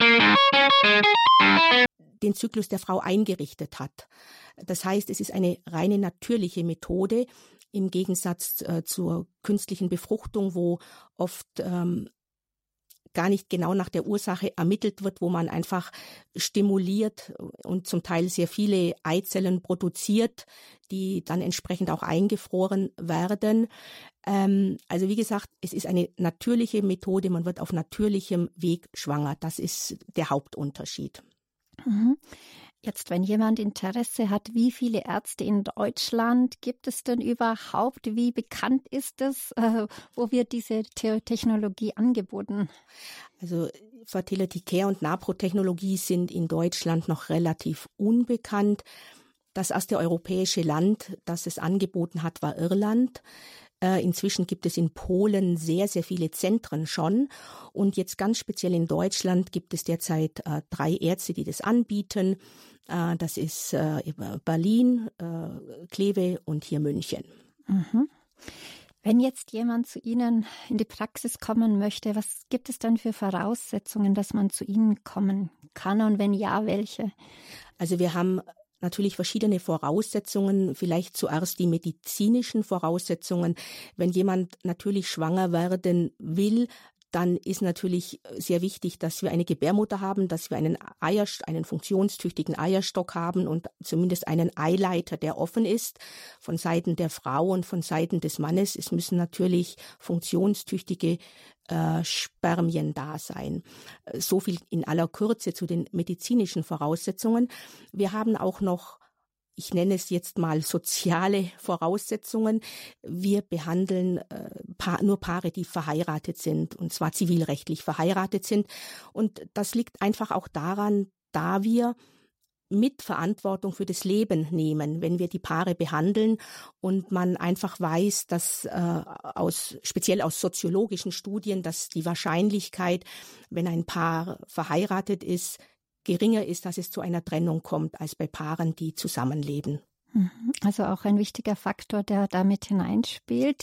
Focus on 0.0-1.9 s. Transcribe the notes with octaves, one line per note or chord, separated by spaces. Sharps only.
A#3
G#2
C#5
C#4
C#5
G#3
G#4
A#5
C6
G2
E4
B3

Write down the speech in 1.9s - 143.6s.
den Zyklus der Frau eingerichtet hat. Das heißt, es ist eine reine natürliche Methode, im Gegensatz äh, zur künstlichen Befruchtung, wo oft ähm, gar nicht genau nach der Ursache ermittelt wird, wo man einfach stimuliert und zum Teil sehr viele Eizellen produziert, die dann entsprechend auch eingefroren werden. Ähm, also wie gesagt, es ist eine natürliche Methode, man wird auf natürlichem Weg schwanger. Das ist der Hauptunterschied. Mhm. Jetzt, wenn jemand Interesse hat, wie viele Ärzte in Deutschland gibt es denn überhaupt? Wie bekannt ist es? Äh, wo wird diese Technologie angeboten? Also Fertility Care und Napro-Technologie sind in Deutschland noch relativ unbekannt. Das erste europäische Land, das es angeboten hat, war Irland. Äh, inzwischen gibt es in Polen sehr, sehr viele Zentren schon. Und jetzt ganz speziell in Deutschland gibt es derzeit äh, drei Ärzte, die das anbieten. Äh, das ist Berlin, Kleve und hier München. Mhm. Wenn jetzt jemand zu Ihnen in die Praxis kommen möchte, was gibt es dann für Voraussetzungen, dass man zu Ihnen kommen kann und wenn ja, welche? Also wir haben natürlich verschiedene Voraussetzungen, vielleicht zuerst die medizinischen Voraussetzungen. Wenn jemand natürlich schwanger werden will, dann ist natürlich sehr wichtig, dass wir eine Gebärmutter haben, dass wir einen Eierst einen funktionstüchtigen Eierstock haben und zumindest einen Eileiter, der offen ist, von Seiten der Frau und von Seiten des Mannes. Es müssen natürlich funktionstüchtige äh, Spermien da sein. So viel in aller Kürze zu den medizinischen Voraussetzungen. Wir haben auch noch ich nenne es jetzt mal soziale Voraussetzungen. Wir behandeln äh, pa nur Paare, die verheiratet sind, und zwar zivilrechtlich verheiratet sind. Und das liegt einfach auch daran, da wir Mitverantwortung für das Leben nehmen, wenn wir die Paare behandeln und man einfach weiß, dass äh, aus speziell aus soziologischen Studien, dass die Wahrscheinlichkeit, wenn ein Paar verheiratet ist, geringer ist, dass es zu einer Trennung kommt, als bei Paaren, die zusammenleben. Mhm. Also auch ein wichtiger Faktor, der damit hineinspielt.